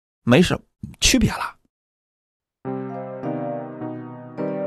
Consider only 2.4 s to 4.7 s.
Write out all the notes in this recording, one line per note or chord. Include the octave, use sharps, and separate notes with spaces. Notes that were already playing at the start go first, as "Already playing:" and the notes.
C3 G3 C4
F5
C5 D#5
C3 D#3 B3 D#4 D5 F5
B2 B3 D#4
D#3 G3 C4 D#4 B4 D5
D5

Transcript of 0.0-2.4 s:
没什么区别了。